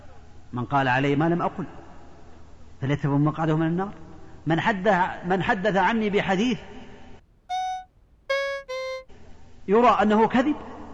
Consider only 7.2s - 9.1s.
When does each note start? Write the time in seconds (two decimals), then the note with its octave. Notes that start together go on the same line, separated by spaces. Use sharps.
7.50 F#5
8.30 C#5
8.69 C5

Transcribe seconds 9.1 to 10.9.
يرى أنه كذب